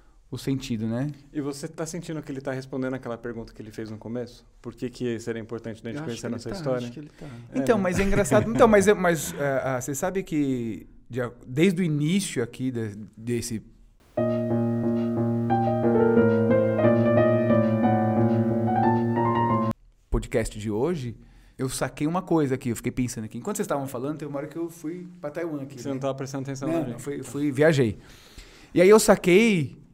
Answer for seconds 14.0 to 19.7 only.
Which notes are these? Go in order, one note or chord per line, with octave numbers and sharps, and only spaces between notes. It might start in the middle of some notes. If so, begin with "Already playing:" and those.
A#2 D#5
A#2
A#2
A#2
A#2 G5
D#5
A#2 A#4
A4
A#4
A2 A#4
A2 C5
D#5
A#2 D5
D5
A#2 D#5
A2 D5
A2 F#5
A#2
A#2
F#5
G5
A#2 A5
A#2 A#5
C6
A#5
A2 C6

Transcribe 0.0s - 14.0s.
o sentido, né? E você tá sentindo que ele tá respondendo aquela pergunta que ele fez no começo? Por que, que seria importante da Eu gente conhecer a ele nossa tá, história? acho que ele tá. É, então, né? mas é engraçado. Então, mas, é- mas é, ah, você sabe que de a- desde o início aqui de- desse